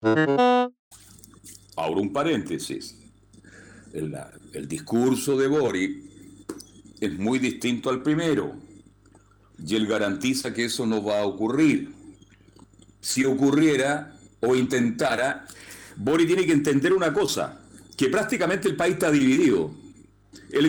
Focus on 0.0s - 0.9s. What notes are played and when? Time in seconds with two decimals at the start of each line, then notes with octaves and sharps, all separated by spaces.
0.04 A2
0.15 D#3
0.26 C#3
0.37 B3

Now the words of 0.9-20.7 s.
Ahora un paréntesis. El, discurso de Bori es muy distinto al primero y él garantiza que eso no va a ocurrir. Si ocurriera o intentara, Bori tiene que entender una cosa, que prácticamente el país está dividido. Él